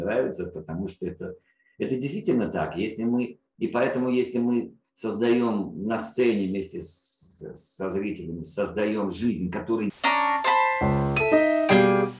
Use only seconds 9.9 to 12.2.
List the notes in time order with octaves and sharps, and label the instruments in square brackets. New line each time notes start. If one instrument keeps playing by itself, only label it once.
[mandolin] C#4 D4 A#5
C5 A5 B5
[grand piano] C#2
[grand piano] A4 D#7 [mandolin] E5
[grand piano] D#4 D#5
[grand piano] B2 G3 [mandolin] A#3 G#4 G5